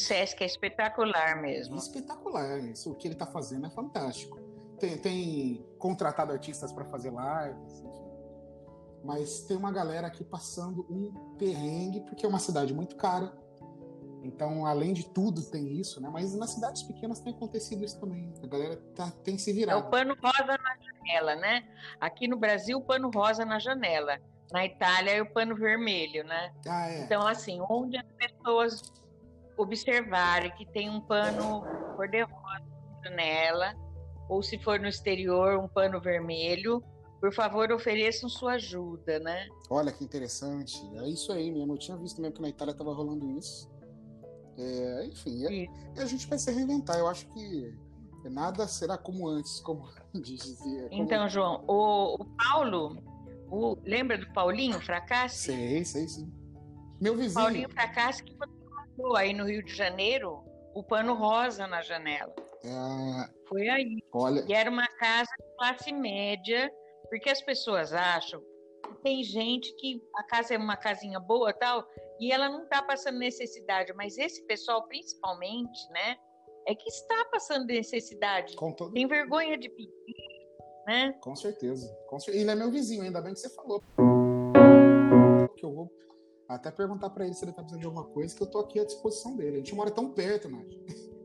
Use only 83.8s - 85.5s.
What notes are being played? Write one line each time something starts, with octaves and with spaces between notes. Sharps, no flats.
B2
B2 C#4
B2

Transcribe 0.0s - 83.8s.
SESC é espetacular mesmo. É espetacular. Isso, o que ele está fazendo é fantástico. Tem, tem contratado artistas para fazer lives, enfim. Mas tem uma galera aqui passando um perrengue, porque é uma cidade muito cara. Então, além de tudo, tem isso, né? Mas nas cidades pequenas tem acontecido isso também. A galera tá, tem se virado. É o pano rosa na janela, né? Aqui no Brasil, o pano rosa na janela. Na Itália é o pano vermelho, né? Ah, é. Então, assim, onde as pessoas observarem que tem um pano cor-de-rosa na janela, ou se for no exterior, um pano vermelho, por favor, ofereçam sua ajuda, né? Olha que interessante. É isso aí mesmo. Eu tinha visto mesmo que na Itália estava rolando isso. É, enfim, é, a gente vai se reinventar. Eu acho que nada será como antes, como dizia. Como... Então, João, o, o Paulo o, lembra do Paulinho Fracasse? Sei, sei, sim. Meu vizinho. Paulinho Fracasse que colocou aí no Rio de Janeiro o pano rosa na janela. É... Foi aí. Olha... E era uma casa de classe média, porque as pessoas acham tem gente que a casa é uma casinha boa tal, e ela não está passando necessidade, mas esse pessoal, principalmente, né, é que está passando necessidade. Todo... Tem vergonha de pedir, né? Com certeza. Com certeza. Ele é meu vizinho, ainda bem que você falou,